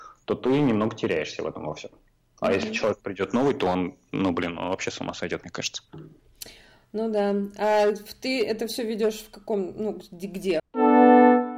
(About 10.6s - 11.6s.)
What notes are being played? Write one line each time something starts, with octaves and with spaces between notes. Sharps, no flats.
B3 D4 A4